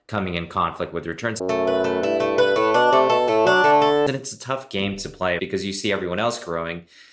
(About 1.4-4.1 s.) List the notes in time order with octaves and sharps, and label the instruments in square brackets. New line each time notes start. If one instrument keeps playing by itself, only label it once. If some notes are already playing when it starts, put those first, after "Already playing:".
Already playing: [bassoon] F#2
[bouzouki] A3
B4
A3
[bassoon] G2 [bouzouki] E4
[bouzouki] A3
B4
[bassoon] A2 [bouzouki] A3
[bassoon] B2 [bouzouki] D4
[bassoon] C3 [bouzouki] A3
[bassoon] B2 [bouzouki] A4
[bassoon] A2 [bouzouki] A3
[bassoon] F#3 [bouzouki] D4
[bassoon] D3 [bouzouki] A3
[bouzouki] A4